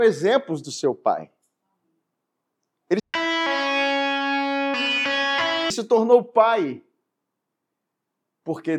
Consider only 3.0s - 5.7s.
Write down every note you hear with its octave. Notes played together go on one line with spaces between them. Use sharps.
E4
C#4
B3
C#4
E4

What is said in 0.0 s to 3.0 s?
exemplos do seu pai. Ele